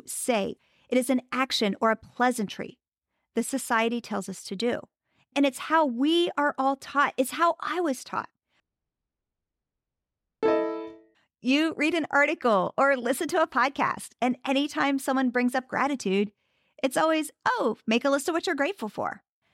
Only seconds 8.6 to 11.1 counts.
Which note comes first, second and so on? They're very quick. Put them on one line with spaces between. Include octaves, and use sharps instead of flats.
A4 E4 D#5